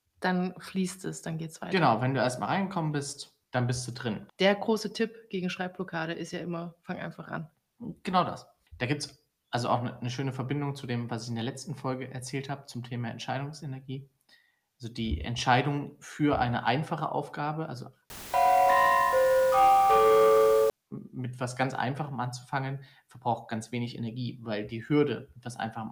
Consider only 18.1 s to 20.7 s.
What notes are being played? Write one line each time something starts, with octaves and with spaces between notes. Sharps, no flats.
C#5 F5 F#5 B5
B5 C6 A6 A#6
C5
G5 D6 D#6
A4 C#5 D6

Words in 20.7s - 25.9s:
mit was ganz Einfachem anzufangen, verbraucht ganz wenig Energie, weil die Hürde, mit was Einfachem